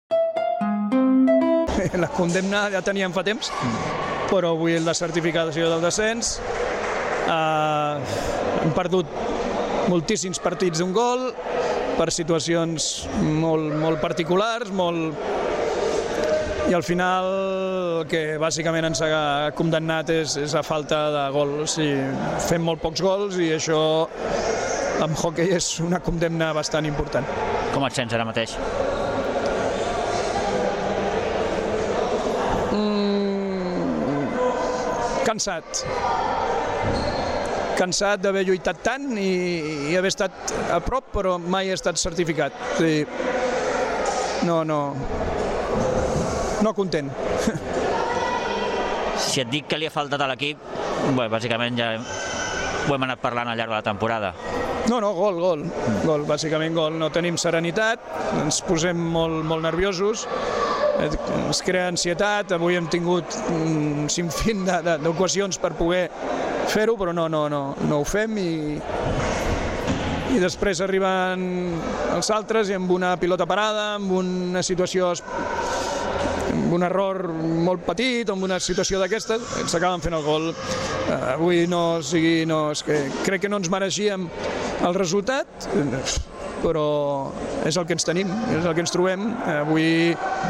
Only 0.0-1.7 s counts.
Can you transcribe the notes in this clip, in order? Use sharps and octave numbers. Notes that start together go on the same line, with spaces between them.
E5
F5
G#3
C4
E5
E4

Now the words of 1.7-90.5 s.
La condemna ja teníem fa temps, però avui la certificació del descens. Eh, hem perdut moltíssims partits d'un gol per situacions molt, molt particulars, molt... i al final el que bàsicament ens ha condemnat és, és la falta de gol. O sigui, fem molt pocs gols i això en hockey és una condemna bastant important. Com et sents ara mateix? cansat cansat d'haver lluitat tant i, i haver estat a prop però mai he estat certificat. O sigui, no, no. No content. Si et dic que li ha faltat a l'equip, bé, bàsicament ja ho hem anat parlant al llarg de la temporada. No, no, gol, gol, gol, bàsicament gol. No tenim serenitat, ens posem molt, molt nerviosos, ens crea ansietat, avui hem tingut un sinfín d'ocasions per poder fer-ho, però no, no, no, no ho fem i, i després arriben els altres i amb una pilota parada, amb una situació amb un error molt petit amb una situació d'aquestes, ens acaben fent el gol. Eh, avui no, o sigui, no, és que crec que no ens mereixíem el resultat, però és el que ens tenim, és el que ens trobem. Eh, Avui